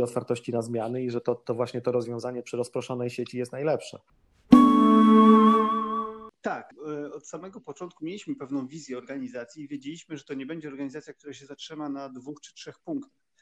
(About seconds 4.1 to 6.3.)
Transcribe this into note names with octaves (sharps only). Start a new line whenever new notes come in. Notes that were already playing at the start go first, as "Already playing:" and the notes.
A3 B3 D4 C#6